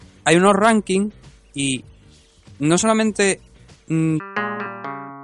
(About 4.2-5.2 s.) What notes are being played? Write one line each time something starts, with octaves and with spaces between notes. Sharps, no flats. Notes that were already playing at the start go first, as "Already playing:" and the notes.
Already playing: G3
A#2 G#3
G3
C#3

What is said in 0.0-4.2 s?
hay unos rankings y no solamente mm,